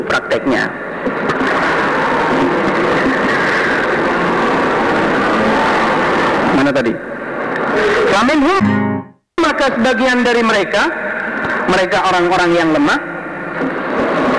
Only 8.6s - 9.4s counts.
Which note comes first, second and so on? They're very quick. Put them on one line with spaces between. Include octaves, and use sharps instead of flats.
G#2 C3 G#3 F#3